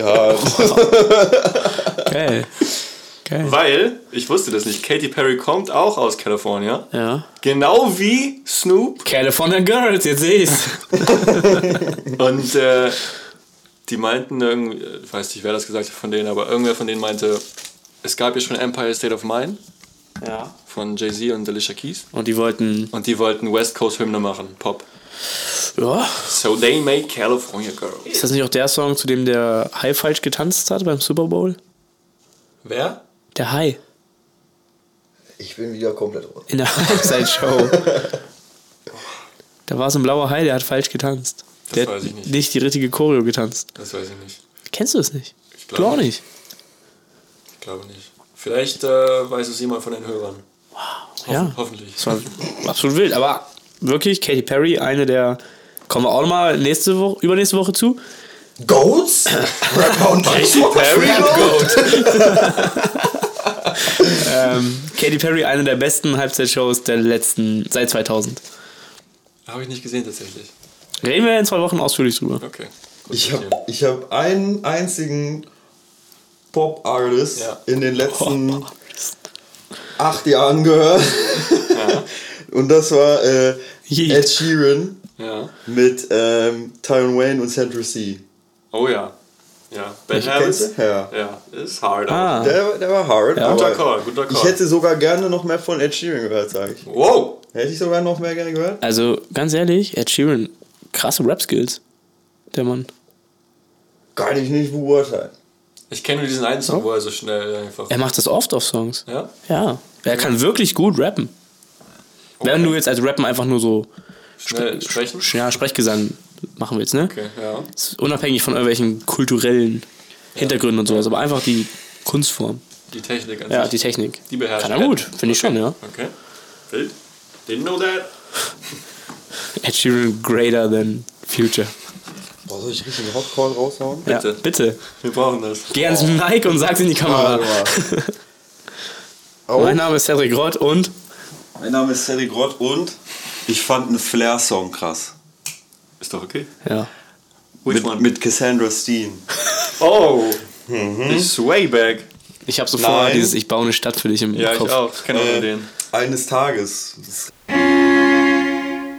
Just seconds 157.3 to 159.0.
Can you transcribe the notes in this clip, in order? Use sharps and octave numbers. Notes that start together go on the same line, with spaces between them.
C#4 F4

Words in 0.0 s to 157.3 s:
hart. Geil. Geil. Weil, ich wusste das nicht, Katy Perry kommt auch aus California. Ja. Genau wie Snoop. California Girls, jetzt sehe ich's. Und äh, die meinten irgendwie, ich weiß nicht, wer das gesagt hat von denen, aber irgendwer von denen meinte, es gab ja schon Empire State of Mind Ja. von Jay-Z und Alicia Keys. Und die wollten. Und die wollten West Coast Hymne machen, Pop. Ja. So they made California Girls. Ist das nicht auch der Song, zu dem der High falsch getanzt hat beim Super Bowl? Wer? Der Hai. Ich bin wieder komplett raus. In der Halbzeitshow. da war so ein blauer Hai, der hat falsch getanzt. Das der weiß ich hat nicht. nicht die richtige Choreo getanzt. Das weiß ich nicht. Kennst du es nicht? Ich Du glaube auch nicht. Ich glaube nicht. Vielleicht äh, weiß es jemand von den Hörern. Ja. Hoffentlich. Das war absolut wild. Aber wirklich, Katy Perry, eine der. Kommen wir auch nochmal nächste Woche, übernächste Woche zu. Goats? Rapper und Perry Ähm, Katy Perry, eine der besten Halbzeitshows der letzten, seit 2000. Habe ich nicht gesehen tatsächlich. Reden wir in zwei Wochen ausführlich drüber. Okay. Ich habe ich hab einen einzigen Pop-Artist Ja. in den letzten acht Jahren gehört. Und das war äh. Ed Sheeran Ja. mit ähm, Tyron Wayne und Central C. Oh ja. Ja. Ben kennst du? Ja. Ja, ist hard. Ah. Der, der war hard. Ja. Guter Call, guter Call. Ich hätte sogar gerne noch mehr von Ed Sheeran gehört, sag ich. Wow! Hätte ich sogar noch mehr gerne gehört? Also, ganz ehrlich, Ed Sheeran, krasse Rap-Skills. Der Mann. Kann ich nicht beurteilen. Ich kenne nur diesen einen Song, wo er so schnell einfach. Er macht das oft auf Songs. Ja? Ja. Er kann wirklich gut rappen. Wenn du jetzt als Rappen einfach nur so Schnell sprechen? ja, Sprechgesang machen willst, ne? Okay, ja. Unabhängig von irgendwelchen kulturellen Hintergründen und sowas, aber einfach die Kunstform. Die Technik an Ja, sich. die Technik. Die beherrscht Kann er gut, finde ich schon, ja. Okay. Wild. Didn't know that. Ed Sheeran greater than Future. Boah, soll ich richtig einen Hotcall raushauen? Bitte. Ja, bitte. Wir brauchen das. Geh ans Mic und sag's in die Kamera. Mal. Mein Name ist Cedric Rott und Mein Name ist Sally Grott und ich fand einen Flair-Song krass. Ist doch okay. ja. Which Mit, one? mit Cassandra Steen. Oh! Ist way back. Ich habe sofort Nein. dieses Ich baue eine Stadt für dich im Ja, Kopf. ich auch. Ich kenne auch nur den. Eines Tages. Das ist